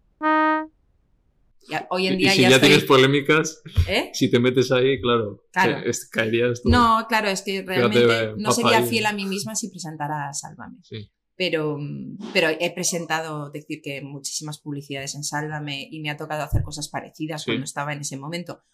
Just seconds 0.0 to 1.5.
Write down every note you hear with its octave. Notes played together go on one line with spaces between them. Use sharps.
D#4